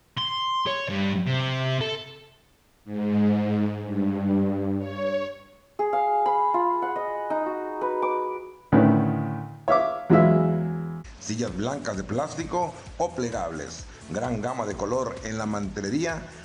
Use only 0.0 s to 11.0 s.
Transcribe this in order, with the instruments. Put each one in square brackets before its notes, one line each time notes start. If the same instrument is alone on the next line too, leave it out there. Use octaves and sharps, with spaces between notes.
[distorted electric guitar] C6
C#5
G2
C3
A4
[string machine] G#2
G2
C#5
[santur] G#4
F5
B5
F4
F#5
D#5
D#4
F#4
B4
D6
[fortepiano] D2 A2 D#3 C#4 B4
C#5 E5 F5 D6
E2 F#3 G#3 E4 E5 F5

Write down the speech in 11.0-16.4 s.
sillas blancas de plástico o plegables. Gran gama de color en la mantelería